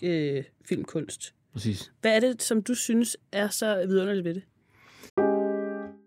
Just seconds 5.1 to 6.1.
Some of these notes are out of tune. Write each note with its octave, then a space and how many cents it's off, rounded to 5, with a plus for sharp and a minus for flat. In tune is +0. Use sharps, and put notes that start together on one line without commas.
G#3 +0 C#4 +0 G4 +0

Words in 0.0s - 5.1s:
øh, filmkunst. Præcis. Hvad er det, som du synes er så vidunderligt ved det?